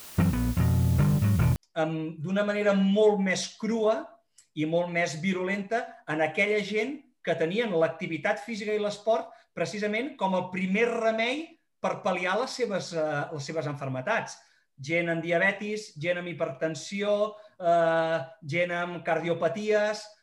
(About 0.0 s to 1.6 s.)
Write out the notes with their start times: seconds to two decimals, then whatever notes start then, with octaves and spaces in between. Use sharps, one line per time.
0.18 F#2 E3 F#3 C4
0.33 A#1 B3
0.57 F2 B2
0.98 F1 G2 D3 G3
1.21 G#2 F#3
1.38 G#1 E2 B2 D3